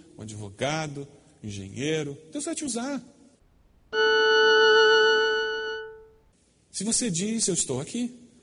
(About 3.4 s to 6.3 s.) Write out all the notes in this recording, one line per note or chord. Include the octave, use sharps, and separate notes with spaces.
A4 F#6